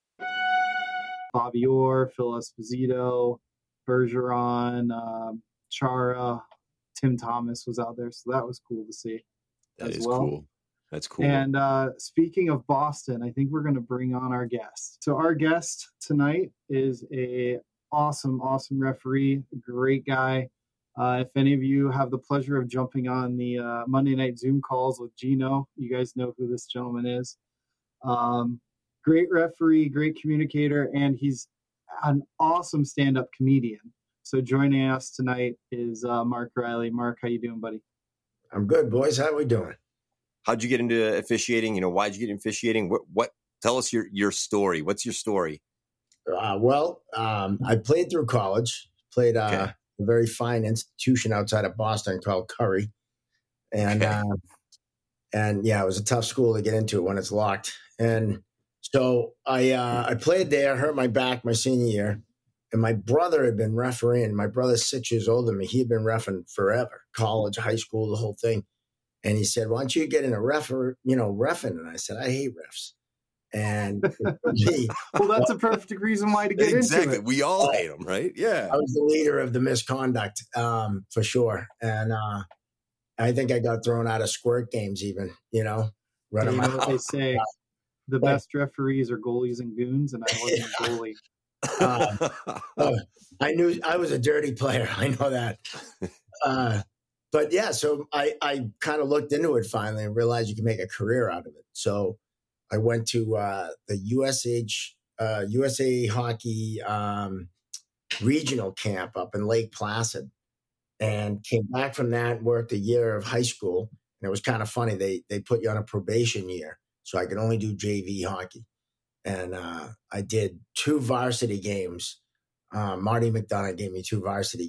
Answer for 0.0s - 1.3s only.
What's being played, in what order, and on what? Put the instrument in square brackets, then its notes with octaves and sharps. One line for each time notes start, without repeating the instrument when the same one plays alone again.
[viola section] F#5